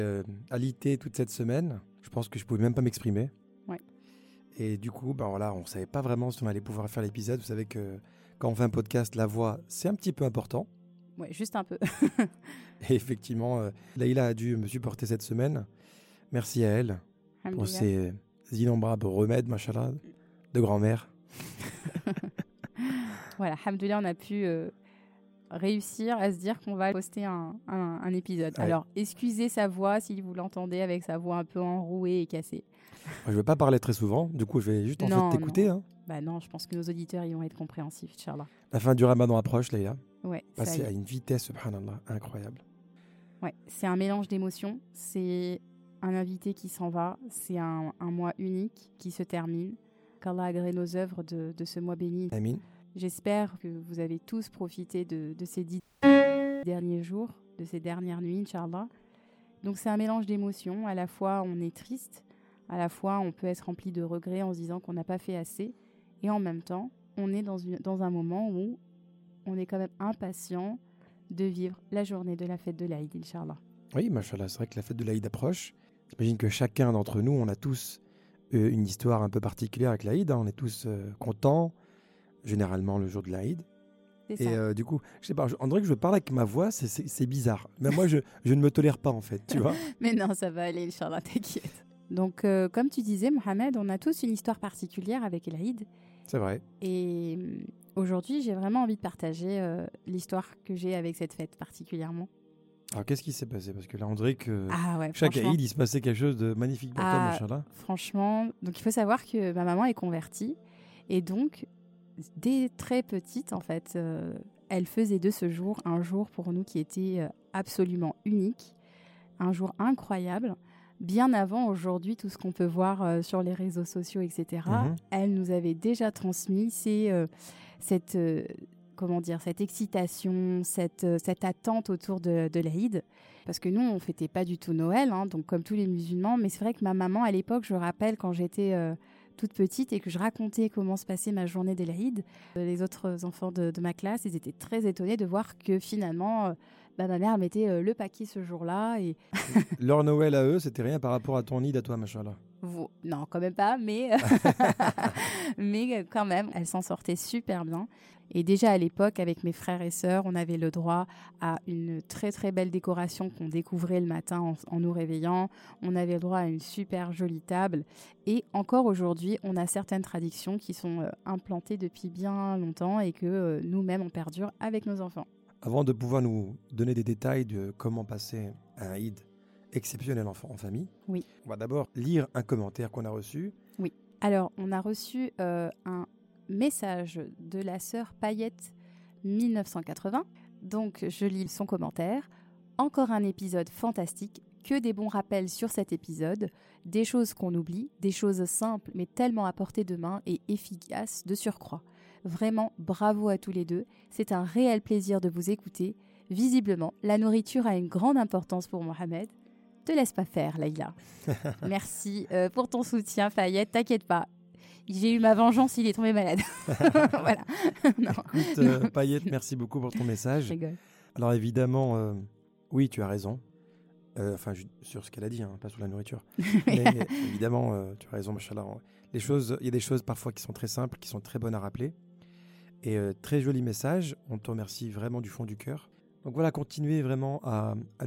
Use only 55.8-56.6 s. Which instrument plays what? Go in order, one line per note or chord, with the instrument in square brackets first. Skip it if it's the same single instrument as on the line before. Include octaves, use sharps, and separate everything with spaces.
[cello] C#4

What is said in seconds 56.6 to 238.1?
derniers jours, de ces dernières nuits, Inch'Allah. Donc c'est un mélange d'émotions. À la fois, on est triste. À la fois, on peut être rempli de regrets en se disant qu'on n'a pas fait assez. Et en même temps, on est dans un moment où on est quand même impatient de vivre la journée de la fête de l'Aïd, Inch'Allah. Oui, machallah, c'est vrai que la fête de l'Aïd approche. J'imagine que chacun d'entre nous, on a tous euh, une histoire un peu particulière avec l'Aïd. hein. On est tous euh, contents, généralement le jour de l'Aïd. Et euh, du coup, je sais pas, on dirait que je parle avec ma voix, c'est- bizarre. Mais moi, je, je ne me tolère pas, en fait, tu vois. Mais non, ça va aller, Inch'Allah, t'inquiète. Donc, euh, comme tu disais, Mohamed, on a tous une histoire particulière avec l'Aïd. C'est vrai. Et hum, aujourd'hui, j'ai vraiment envie de partager euh, l'histoire que j'ai avec cette fête particulièrement. Alors, qu'est-ce qui s'est passé? Parce que là, on dirait que Ah ouais, chaque Aïd, il se passait quelque chose de magnifique pour toi, Ah. machallah. franchement. Donc, il faut savoir que ma maman est convertie. Et donc, dès très petite, en fait, euh, elle faisait de ce jour un jour pour nous qui était euh, absolument unique, un jour incroyable. Bien avant aujourd'hui tout ce qu'on peut voir euh, sur les réseaux sociaux, etc. Mhm. Elle nous avait déjà transmis euh, cette comment dire cette excitation, cette, cette attente autour de, de l'Aïd. Parce que nous, on fêtait pas du tout Noël, hein, donc comme tous les musulmans. Mais c'est vrai que ma maman, à l'époque, je rappelle quand j'étais euh, toute petite et que je racontais comment se passait ma journée de l'Aïd, euh, les autres enfants de, de ma classe, ils étaient très étonnés de voir que finalement, euh, bah, ma mère mettait euh, le paquet ce jour-là. Et Leur Noël à eux, c'était rien par rapport à ton Eid à toi, machallah. Vous- Non, quand même pas, mais, mais quand même, elle s'en sortait super bien. Et déjà à l'époque, avec mes frères et sœurs, on avait le droit à une très très belle décoration qu'on découvrait le matin en, en nous réveillant. On avait le droit à une super jolie table. Et encore aujourd'hui, on a certaines traditions qui sont euh, implantées depuis bien longtemps et que euh, nous-mêmes on perdure avec nos enfants. Avant de pouvoir nous donner des détails de comment passer un Eid exceptionnel en, fa- en famille, Oui. on va d'abord lire un commentaire qu'on a reçu. Alors, on a reçu euh, un message de la sœur Payette 1980. Donc, je lis son commentaire. Encore un épisode fantastique. Que des bons rappels sur cet épisode. Des choses qu'on oublie, des choses simples mais tellement à portée de main et efficaces de surcroît. Vraiment, bravo à tous les deux. C'est un réel plaisir de vous écouter. Visiblement, la nourriture a une grande importance pour Mohamed. Te laisse pas faire, Laïla. Merci euh, pour ton soutien, Fayette. T'inquiète pas. J'ai eu ma vengeance, il est tombé malade. voilà. non, Écoute, euh, Payette, merci beaucoup pour ton message. Alors évidemment, euh, oui, tu as raison. Euh, Enfin, sur ce qu'elle a dit, hein, pas sur la nourriture. Mais évidemment, tu as raison, machallah. Les choses, il y a des choses parfois qui sont très simples, qui sont très bonnes à rappeler. Et très joli message. On te remercie vraiment du fond du cœur. Donc voilà, continuez vraiment à, à